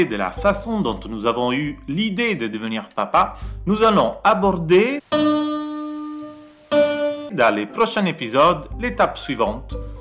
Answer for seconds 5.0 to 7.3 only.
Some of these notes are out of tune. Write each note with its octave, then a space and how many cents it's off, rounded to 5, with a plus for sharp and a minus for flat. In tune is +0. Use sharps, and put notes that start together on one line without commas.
D4 +45
D4 +0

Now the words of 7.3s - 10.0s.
dans les prochains épisodes l'étape suivante.